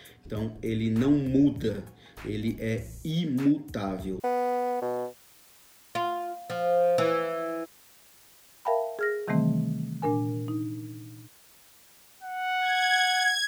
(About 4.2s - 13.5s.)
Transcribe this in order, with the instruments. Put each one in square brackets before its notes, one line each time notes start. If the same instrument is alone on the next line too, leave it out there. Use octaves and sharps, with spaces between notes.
[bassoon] B3
B2
[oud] F4
F3
E3
[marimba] A#4 E5 F5 G5 A5 B5
G#4 F6 A#6
C3 D#3 E3 G3 A3 C4
A#2 D4 A#4 G#5
D#4
[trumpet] F#5
[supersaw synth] G#6